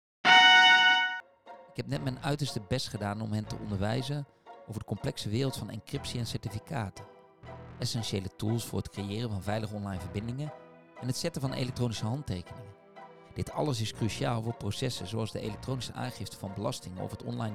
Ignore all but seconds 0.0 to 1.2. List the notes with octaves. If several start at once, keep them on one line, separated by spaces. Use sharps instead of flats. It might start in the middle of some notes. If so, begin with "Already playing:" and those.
F#5 A#5